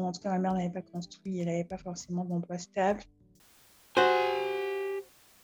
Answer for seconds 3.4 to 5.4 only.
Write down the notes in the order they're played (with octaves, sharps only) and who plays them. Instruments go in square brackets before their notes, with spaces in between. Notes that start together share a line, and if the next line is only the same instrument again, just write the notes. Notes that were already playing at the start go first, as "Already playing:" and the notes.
[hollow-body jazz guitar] F#4 C5 [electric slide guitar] G4 G#5